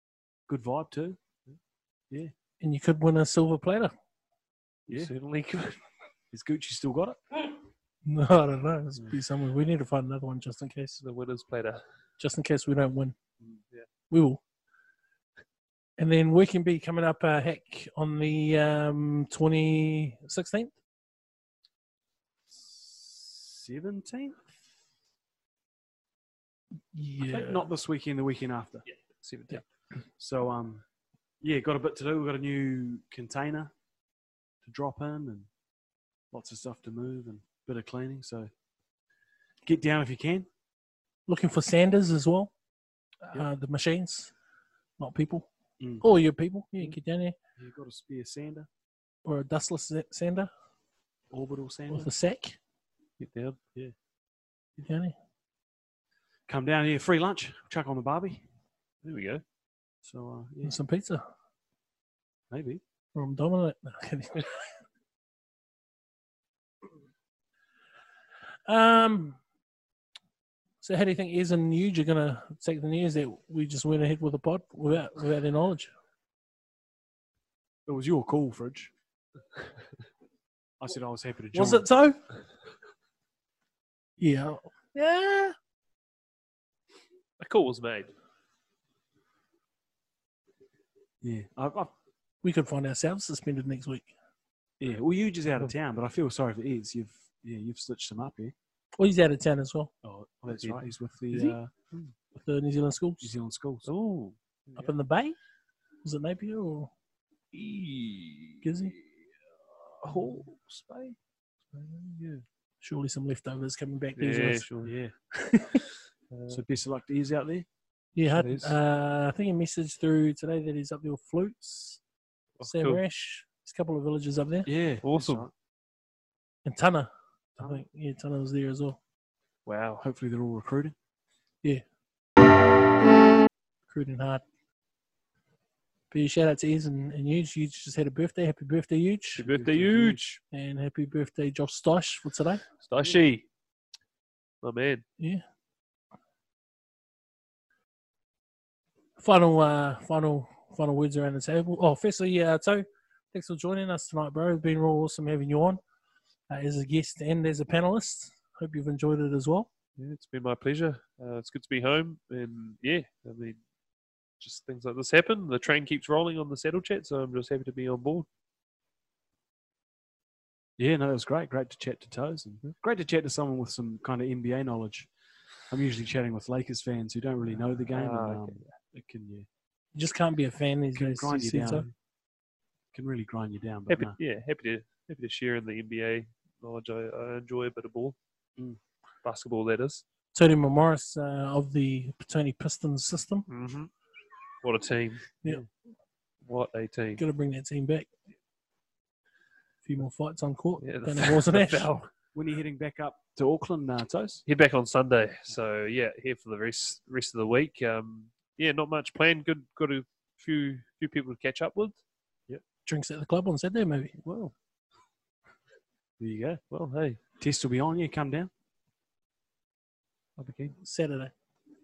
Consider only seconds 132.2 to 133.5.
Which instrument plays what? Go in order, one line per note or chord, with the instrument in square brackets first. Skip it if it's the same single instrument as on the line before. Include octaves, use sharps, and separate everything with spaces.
[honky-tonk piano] A#1 G2
[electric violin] A3 C#4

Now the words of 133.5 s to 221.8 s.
recruiting hard. But yeah, shout out to Ez and, and Huge. Huge just had a birthday. Happy birthday, Huge. Happy birthday, huge. And happy birthday, Josh Stosh, for today. Stashi. My man. Yeah. Final, uh, final, final words around the table. Oh, firstly, uh, To, thanks for joining us tonight, bro. It's been real awesome having you on uh, as a guest and as a panelist. Hope you've enjoyed it as well. Yeah, it's been my pleasure. Uh, it's good to be home, and yeah, I mean, just things like this happen. The train keeps rolling on the saddle chat, so I'm just happy to be on board. Yeah, no, it was great. Great to chat to Toes and great to chat to someone with some kind of NBA knowledge. I'm usually chatting with Lakers fans who don't really know the game. Ah, and, okay. It can yeah, You just can't be a fan these can days. grind you down. Can really grind you down. But Happy, no. yeah, happy to happy to share in the NBA knowledge. I, I enjoy a bit of ball, Mm. basketball that is. Tony Morris uh, of the Petone Pistons system. Mm-hmm. What a team! Yeah. what a team! Got to bring that team back. A few more fights on court. Yeah, Don't have Walls and the foul. when are you heading back up to Auckland, uh, Toes? Head back on Sunday, so yeah, here for the rest rest of the week. Um, yeah, not much planned. Good, got a few few people to catch up with. Drinks at the club on Saturday, maybe. Well, There you go. well, hey, Test will be on. You come down. I'll be keen. Saturday.